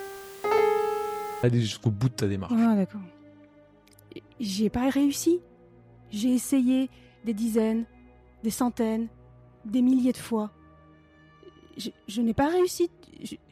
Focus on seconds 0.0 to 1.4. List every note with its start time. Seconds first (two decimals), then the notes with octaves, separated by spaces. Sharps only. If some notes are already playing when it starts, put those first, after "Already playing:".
Already playing: G4
0.44 G#4
0.51 A4
0.57 G#4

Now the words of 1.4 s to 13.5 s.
allé jusqu'au bout de ta démarche. Ah, d'accord. J'ai pas réussi. J'ai essayé des dizaines, des centaines, des milliers de fois. Je, je n'ai pas réussi. Je-